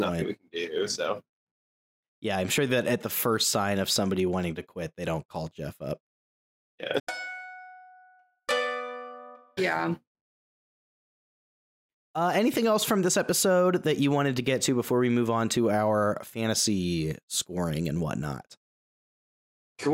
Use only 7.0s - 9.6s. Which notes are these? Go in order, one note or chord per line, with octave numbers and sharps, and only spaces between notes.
F#5
B3 D5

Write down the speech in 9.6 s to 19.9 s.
Yeah. Uh, anything else from this episode that you wanted to get to before we move on to our fantasy scoring and whatnot? Can